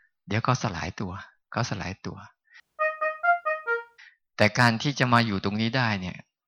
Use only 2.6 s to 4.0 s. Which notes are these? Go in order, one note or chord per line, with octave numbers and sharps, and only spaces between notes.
D#5
D#5
F5
D#5
A#4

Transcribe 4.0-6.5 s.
แต่การที่จะมาอยู่ตรงนี้ได้เนี่ย